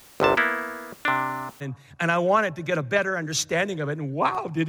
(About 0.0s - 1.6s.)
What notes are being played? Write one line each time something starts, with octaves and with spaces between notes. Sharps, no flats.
G1 C2 C3 A5
A#3 B3 E4
C3 D4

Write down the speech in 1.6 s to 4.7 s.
and, and I wanted to get a better understanding of it. And wow, did